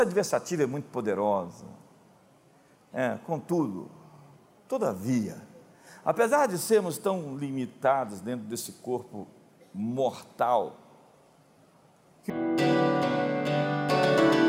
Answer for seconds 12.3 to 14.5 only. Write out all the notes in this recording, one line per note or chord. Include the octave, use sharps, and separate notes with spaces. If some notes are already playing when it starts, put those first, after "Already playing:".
Already playing: B2 E3 G3 B3
D3 F#3 B3 G4 B4
B2 F#3 A3
D3 G3 B3
C#3 F#3 A3 F#4 A4
D4 F#4
E4 G4
B3 G4 B4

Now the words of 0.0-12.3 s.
adversativa é muito poderosa. É, contudo, todavia, apesar de sermos tão limitados dentro desse corpo mortal, que